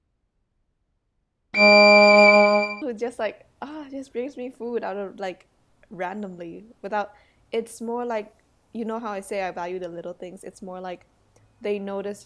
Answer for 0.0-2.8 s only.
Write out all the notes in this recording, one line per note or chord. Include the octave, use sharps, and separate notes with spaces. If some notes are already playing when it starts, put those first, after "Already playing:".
G#3 D7